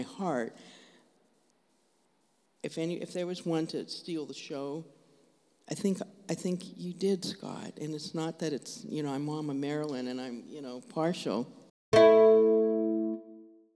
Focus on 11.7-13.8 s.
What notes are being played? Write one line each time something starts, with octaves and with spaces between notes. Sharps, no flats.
A3 E4